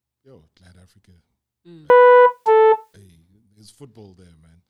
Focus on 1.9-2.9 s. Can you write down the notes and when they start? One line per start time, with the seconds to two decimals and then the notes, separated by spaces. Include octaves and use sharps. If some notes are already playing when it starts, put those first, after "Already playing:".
Already playing: B4
2.47 A4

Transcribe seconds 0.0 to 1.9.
yo, GladAfrica. Mm.